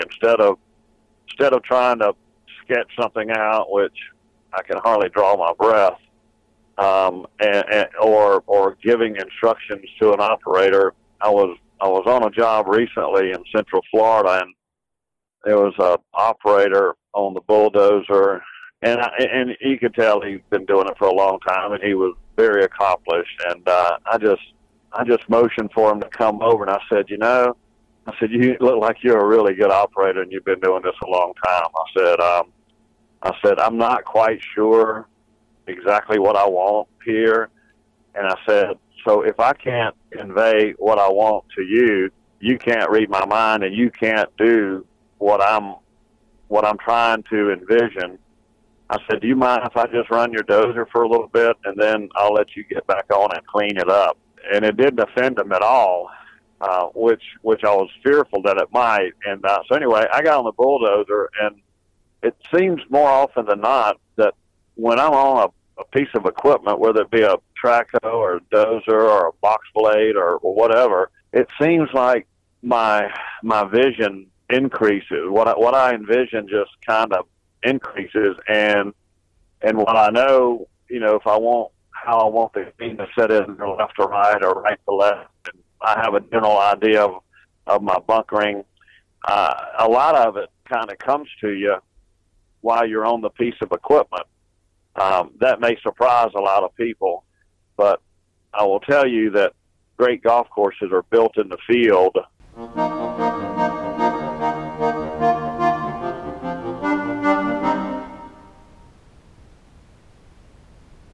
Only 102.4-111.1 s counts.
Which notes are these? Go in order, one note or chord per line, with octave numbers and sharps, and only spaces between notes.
A#2
F3 A#3 D#4
A#2
F3 A#3 D#4
G2
F3 A#3 D#4
G2
F3 A#3 D#4
D#2
D#3 A#3 D#4
D#2
D#3 A#3 D#4
D#2
D#3 A#3 F4
D#2
D#3 A#3 F4
D2
C3 F3
D2
C3 F3
A#2
G3 D4
A#2
G3 D4
D#2
D3 G3 C4 D#4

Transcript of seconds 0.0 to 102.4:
Instead of instead of trying to sketch something out, which I can hardly draw my breath, um, and, and, or or giving instructions to an operator. I was I was on a job recently in Central Florida, and there was a operator on the bulldozer, and I, and you could tell he'd been doing it for a long time, and he was very accomplished. And uh, I just I just motioned for him to come over, and I said, you know, I said you look like you're a really good operator, and you've been doing this a long time. I said, um, I said I'm not quite sure exactly what I want here, and I said, so if I can't convey what I want to you, you can't read my mind, and you can't do what I'm what I'm trying to envision. I said, "Do you mind if I just run your dozer for a little bit, and then I'll let you get back on and clean it up?" And it didn't offend him at all, uh, which which I was fearful that it might. And uh, so anyway, I got on the bulldozer, and it seems more often than not that when I'm on a, a piece of equipment, whether it be a trackhoe or a dozer or a box blade or, or whatever, it seems like my my vision increases. What I, what I envision just kind of increases, and and what I know, you know, if I want how I want the thing to set in or left to right or right to left, and I have a general idea of of my bunkering. Uh, a lot of it kind of comes to you while you're on the piece of equipment. Um, that may surprise a lot of people, but I will tell you that great golf courses are built in the field,